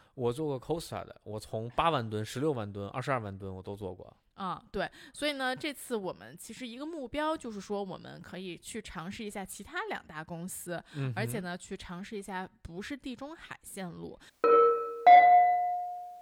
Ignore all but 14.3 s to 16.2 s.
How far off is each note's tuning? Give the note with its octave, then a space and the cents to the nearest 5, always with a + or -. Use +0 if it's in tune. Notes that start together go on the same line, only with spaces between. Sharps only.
A#4 +5
F5 +40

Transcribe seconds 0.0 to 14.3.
我坐过 Costa 的，我从八万吨、十六万吨、二十二万吨我都坐过。啊，对，所以呢，这次我们其实一个目标就是说，我们可以去尝试一下其他两大公司，而且呢，去尝试一下不是地中海线路。